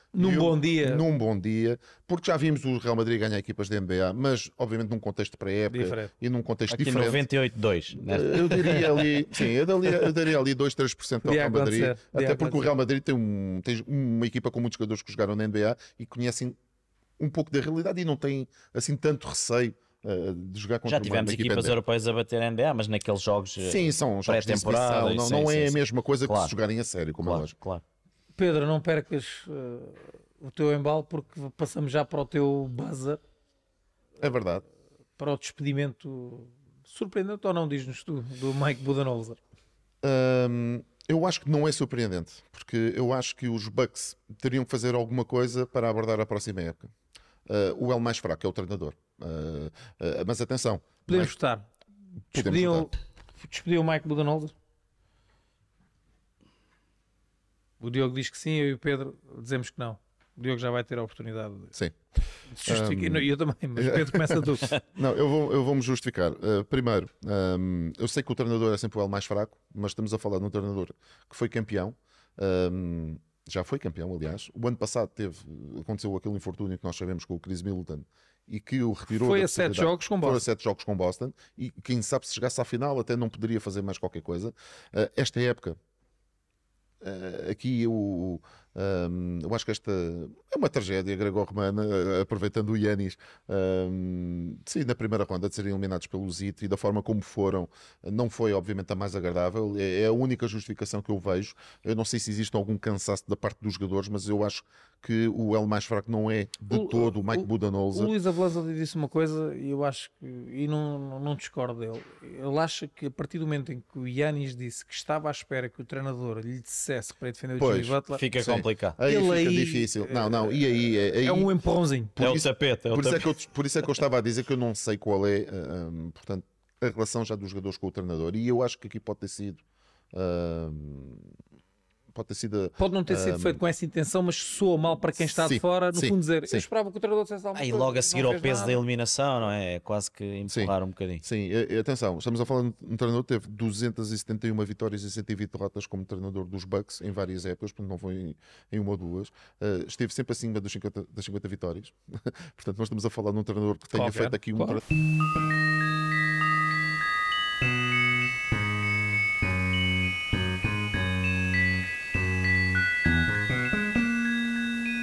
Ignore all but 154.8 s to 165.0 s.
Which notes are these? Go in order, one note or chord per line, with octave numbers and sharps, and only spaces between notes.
D#3 E7
D#6
D#3
A#6
G#6
B6
D#6
B6
G#6
F#7
B2 E7
C#7
E7
G#2 C#7
C#7
C#7
F#2 D#7
F#7
D#7
F#2 F#7
G#2 D#7
F#2 G#6
E7
B6
B6
F#2 E7
B6
F#6
E2 G#6
G#2
G#6
B2
E7
G#3
A#3 E7
G#6
G#6
D#7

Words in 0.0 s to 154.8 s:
Num Eu- bom dia. Num bom dia, porque já vimos o Real Madrid ganhar equipas da NBA, mas obviamente num contexto pré-época e num contexto Aqui diferente. 98-2. Né? Eu diria ali, sim, eu daria, eu daria ali 2, 3% ao Real Madrid. Até porque o. Real Madrid tem, um, tem uma equipa com muitos jogadores que jogaram na NBA e conhecem um pouco da realidade e não têm assim tanto receio uh, de jogar contra Já tivemos uma equipa equipas europeias a bater a NBA, mas naqueles jogos eh, Sim, são jogos de pré-temporada. não, sim, não sim, é a sim. mesma coisa que Claro. se jogarem a sério, como é Claro, lógico. claro. Pedro, não percas uh, o teu embalo porque passamos já para o teu buzzer, É verdade. para o despedimento surpreendente ou não, diz-nos tu, do Mike Budenholzer. Hum, eu acho que não é surpreendente, porque eu acho que os Bucks teriam que fazer alguma coisa para abordar a próxima época. Uh, o L mais fraco é o treinador. Uh, uh, mas atenção, Podemos mais- votar. Podemos despediam o Mike Budenholzer? O Diogo diz que sim, eu e o Pedro dizemos que não. O Diogo já vai ter a oportunidade de Sim. justificar. E eu também, mas Pedro começa tu. Não, eu vou, eu vou me justificar. Uh, primeiro, um, eu sei que o treinador é sempre o L mais fraco, mas estamos a falar de um treinador que foi campeão. um, já foi campeão, aliás. O ano passado teve, aconteceu aquele infortúnio que nós sabemos com o Chris Middleton e que o retirou. Foi a sete jogos com Foi a Boston. sete jogos com Boston e quem sabe se chegasse à final até não poderia fazer mais qualquer coisa. Uh, esta época, Uh, aqui eu, um, eu acho que esta é uma tragédia grego-romana, uh, aproveitando o Yanis, um, sim, na primeira ronda de serem eliminados pelo Zito e da forma como foram, não foi obviamente a mais agradável, é, é a única justificação que eu vejo. Eu não sei se existe algum cansaço da parte dos jogadores, mas eu acho que o L mais fraco não é de O- todo o Mike o- Budenholzer. O Luís Avelaza disse uma coisa e eu acho que, e não, não, discordo dele. Ele acha que a partir do momento em que o Yanis disse que estava à espera que o treinador lhe dissesse para defender o Pois, Jimmy Butler, Fica Sim. Complicado. Aí Ele fica aí, difícil. Não, não, e aí, é, aí é um empurrãozinho. Por é isso- o tapete, é o por, isso é tapete. que eu, por isso é que eu estava a dizer que eu não sei qual é, ah, ah, portanto, a relação já dos jogadores com o treinador. E eu acho que aqui pode ter sido. ah, pode ter sido. Pode não ter sido feito com essa intenção, mas soa mal para quem está de sim, fora, no sim, fundo dizer, sim. eu esperava que o treinador dissesse alguma Aí coisa, logo a seguir ao peso nada. da eliminação, não é? É quase que empurrar um bocadinho. Sim, e- atenção, estamos a falar de um treinador que teve 271 vitórias e 120 derrotas como treinador dos Bucks em várias épocas, portanto não foi em, em uma ou duas. Ah, esteve sempre acima dos 50, das 50 vitórias. portanto, nós estamos a falar de um treinador que tenha Qualquer, feito aqui um claro.